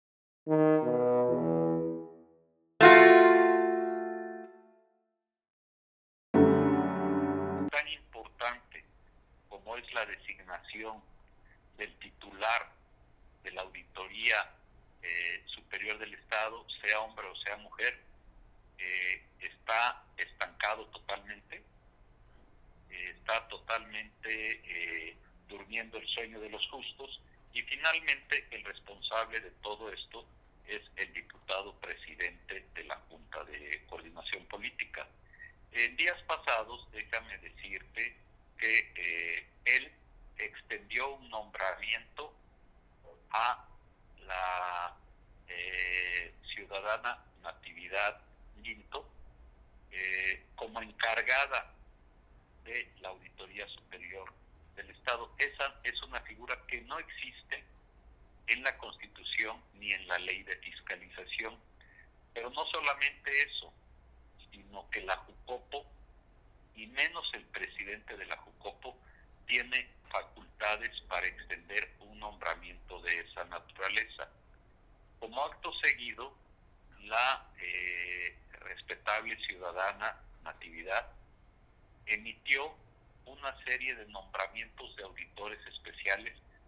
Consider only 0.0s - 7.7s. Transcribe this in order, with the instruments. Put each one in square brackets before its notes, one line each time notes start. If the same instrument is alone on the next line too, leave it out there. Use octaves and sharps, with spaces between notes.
[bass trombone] D#3
B2
E2
[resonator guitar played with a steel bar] A3 F4 F#4
[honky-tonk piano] F#2 D3 G3 A3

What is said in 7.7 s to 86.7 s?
tan importante como es la designación del titular de la Auditoría eh, Superior del Estado, sea hombre o sea mujer, eh, está estancado totalmente, eh, está totalmente eh, durmiendo el sueño de los justos y finalmente el responsable de todo esto es el diputado presidente de la Junta de Coordinación Política. En días pasados, déjame decirte que él extendió un nombramiento a la ciudadana Natividad eh, como encargada de la Auditoría Superior del Estado. Esa es una figura que no existe en la Constitución ni en la ley de fiscalización. Pero no solamente eso, sino que la Jucopo, y menos el presidente de la Jucopo, tiene facultades para extender un nombramiento de esa naturaleza. Como acto seguido, la eh, respetable ciudadana Natividad emitió una serie de nombramientos de auditores especiales